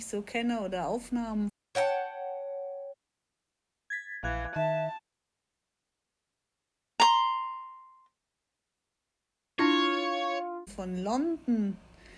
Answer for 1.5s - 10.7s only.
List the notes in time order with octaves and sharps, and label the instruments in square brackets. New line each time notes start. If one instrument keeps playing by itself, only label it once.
[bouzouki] C#5 F#5 G5 A5
[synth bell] G#6 A6 B6
[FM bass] A#1 [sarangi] E3 [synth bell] F5 F#6 G#6
[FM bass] D#3 [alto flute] E5 [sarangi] A5
[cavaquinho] A#5 C6
[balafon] D4 E4 [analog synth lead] F4 [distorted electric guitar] C#5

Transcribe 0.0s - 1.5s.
ich so kenne oder Aufnahmen